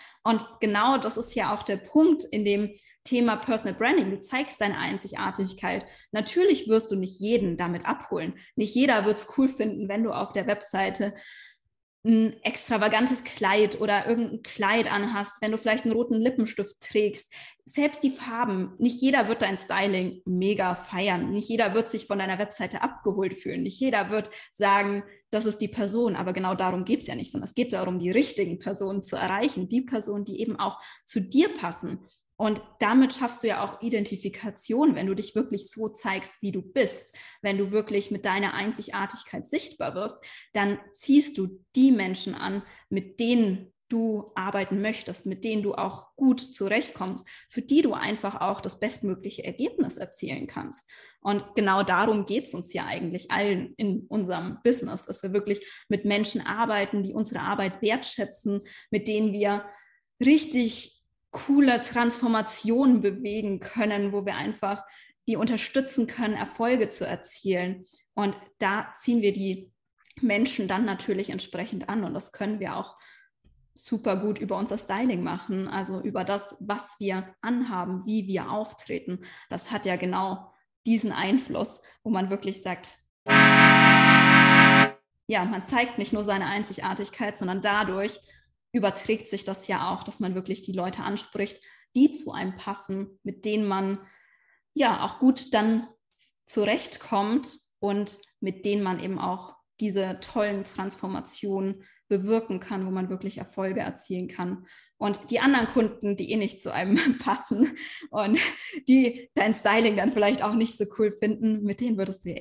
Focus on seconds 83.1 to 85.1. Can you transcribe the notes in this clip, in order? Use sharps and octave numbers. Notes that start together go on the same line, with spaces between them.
C#3 F#3 A3 C4 D#4